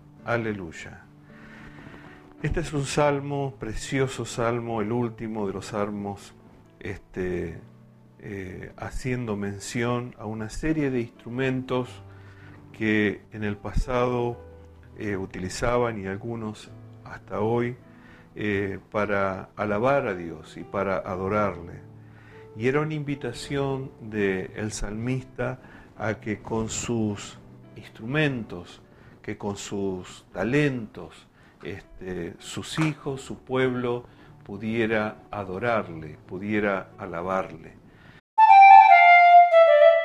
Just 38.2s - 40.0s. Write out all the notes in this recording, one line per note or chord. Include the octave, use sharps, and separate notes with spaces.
A5
G5
A5
G5
F5
E5
D5
E5